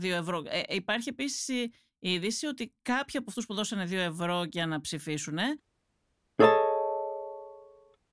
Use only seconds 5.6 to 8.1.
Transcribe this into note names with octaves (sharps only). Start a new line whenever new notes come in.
G#4 A4 C#5 D#5 A5